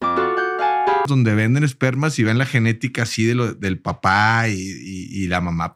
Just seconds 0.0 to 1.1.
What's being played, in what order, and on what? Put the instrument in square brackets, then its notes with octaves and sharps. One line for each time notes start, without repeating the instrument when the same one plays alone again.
[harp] F2 D6
F4 F#4 A4 F#5
F#5 G6
F5 F#5 G#5 A5
G4 G#4 F5 B5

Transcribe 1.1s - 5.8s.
donde venden espermas y ven la genética así de lo, del papá y, la mamá,